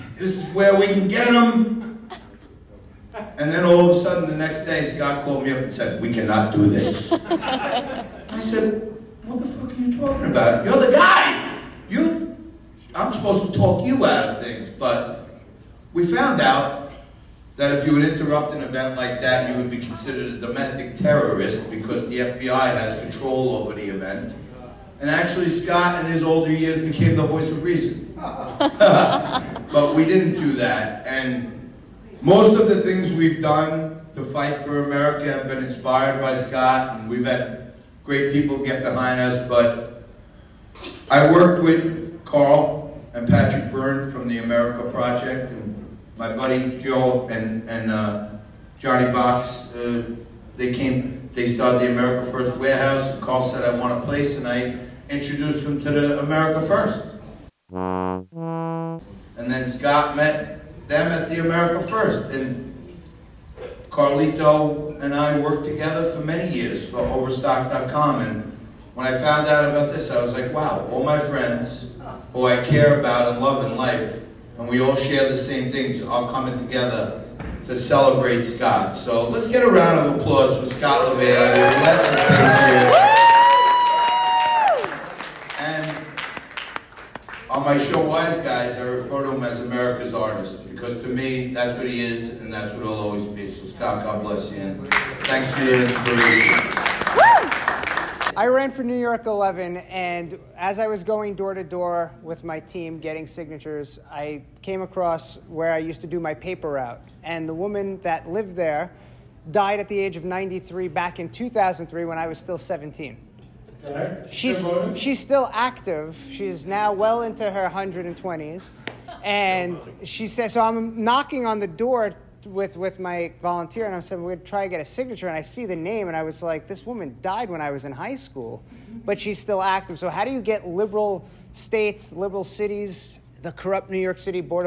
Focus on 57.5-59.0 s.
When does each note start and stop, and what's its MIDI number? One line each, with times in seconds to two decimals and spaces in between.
57.72 58.18 42
58.34 58.96 52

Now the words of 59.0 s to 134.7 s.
And then Scott met them at the America First. And Carlito and I worked together for many years for Overstock.com. And when I found out about this, I was like, wow, all my friends who I care about and love in life, and we all share the same things, all coming together to celebrate Scott. So let's get a round of applause for Scott patriot. And on my show Wise Guys, I refer to him as America's artist because to me, that's what he is and that's what he'll always be. So Scott, God bless you and thanks for your inspiration. I ran for New York 11, and as I was going door to door with my team getting signatures, I came across where I used to do my paper route. And the woman that lived there died at the age of 93 back in 2003 when I was still 17. Okay. She's, she's still active. She's now well into her 120s. And she says, so I'm knocking on the door with, with my volunteer, and I'm saying, we're going to try to get a signature. And I see the name, and I was like, this woman died when I was in high school, but she's still active. So, how do you get liberal states, liberal cities, the corrupt New York City Board